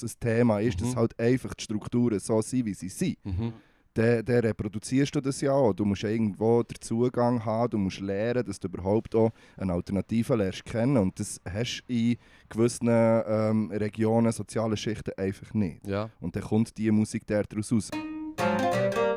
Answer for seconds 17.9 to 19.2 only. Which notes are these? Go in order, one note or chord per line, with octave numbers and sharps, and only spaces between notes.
D#4
G#2 F3 F#3
C4 F4
B2 G3 B3
G3 A#3